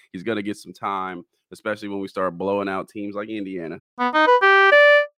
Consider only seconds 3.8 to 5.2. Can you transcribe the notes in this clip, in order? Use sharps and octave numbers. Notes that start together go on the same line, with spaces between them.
B3
D#4
B4
G4
D5